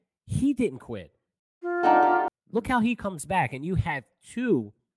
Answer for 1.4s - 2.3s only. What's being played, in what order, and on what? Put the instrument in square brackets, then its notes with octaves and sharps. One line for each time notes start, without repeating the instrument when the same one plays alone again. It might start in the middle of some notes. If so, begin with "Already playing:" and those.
[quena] F4
[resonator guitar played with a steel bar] D4 D#4 A4 [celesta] F#5 G5 A#5
[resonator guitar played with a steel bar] G4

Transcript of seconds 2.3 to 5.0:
Look how he comes back, and you have two